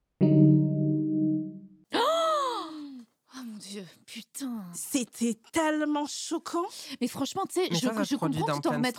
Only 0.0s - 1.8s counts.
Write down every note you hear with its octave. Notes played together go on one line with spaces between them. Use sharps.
D3 F#3 G3 D#4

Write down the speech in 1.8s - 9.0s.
Oh mon dieu, putain. C'était tellement choquant. Mais franchement, tu sais, je, ça, ça se je produit comprends que tu t'en remettes